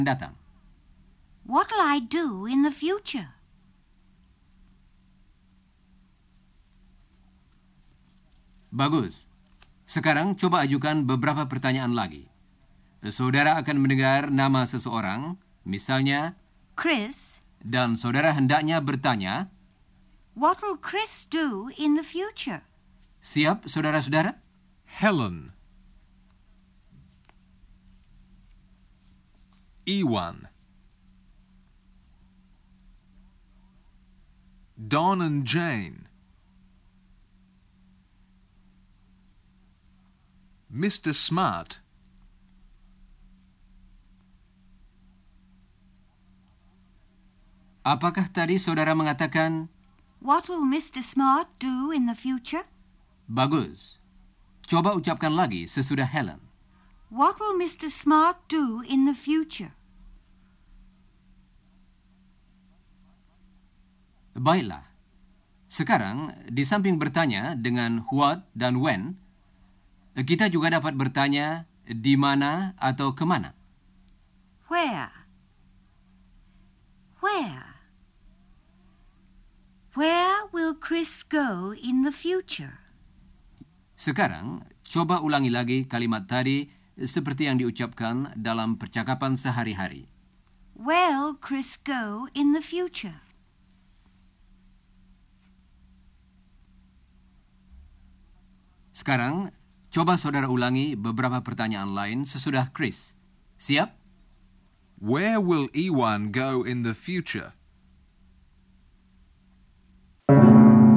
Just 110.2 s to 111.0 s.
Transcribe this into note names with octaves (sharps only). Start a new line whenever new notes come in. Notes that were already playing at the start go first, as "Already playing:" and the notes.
C#3
A2
B2
A2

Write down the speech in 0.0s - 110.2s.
datang? What'll I do in the future? Bagus. Sekarang coba ajukan beberapa pertanyaan lagi. Saudara akan mendengar nama seseorang, misalnya, Chris, dan saudara hendaknya bertanya, what'll Chris do in the future? siap saudara-saudara? Helen. Ewan. Don and Jane. Mr. Smart. Apakah tadi saudara mengatakan, What'll Mr. Smart do in the future? bagus? Coba ucapkan lagi sesudah Helen. What'll Mr. Smart do in the future? Baiklah. Sekarang, di samping bertanya dengan what dan when, kita juga dapat bertanya di mana atau ke mana. Where? Where? Where will Chris go in the future? Sekarang, coba ulangi lagi kalimat tadi seperti yang diucapkan dalam percakapan sehari-hari. Where'll Chris go in the future? Sekarang, coba saudara ulangi beberapa pertanyaan lain sesudah Chris. Siap? Where will Ewan go in the future?